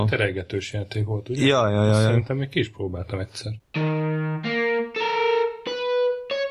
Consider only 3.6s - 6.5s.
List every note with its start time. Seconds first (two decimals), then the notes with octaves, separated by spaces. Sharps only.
3.76 D#3
4.45 A#3
4.96 A4 A#4
5.67 B4
6.31 C#5